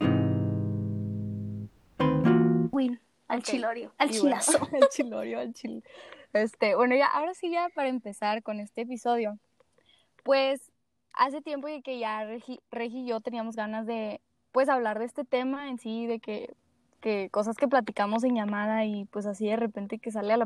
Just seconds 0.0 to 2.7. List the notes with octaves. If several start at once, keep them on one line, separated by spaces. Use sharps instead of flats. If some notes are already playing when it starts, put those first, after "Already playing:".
G#2 C3 E3 G#3 D#4
D2 D#3 C4 B4 C6
E3 A#3 F4 F#4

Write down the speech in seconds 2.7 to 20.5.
win. Al Ok. chilorio, al Y bueno, chilazo. al chilorio, al chil. Este, bueno, ya, ahora sí ya para empezar con este episodio. Pues hace tiempo que ya Regi, Regi y yo teníamos ganas de, pues, hablar de este tema en sí, de que, que cosas que platicamos en llamada y pues así de repente que sale a la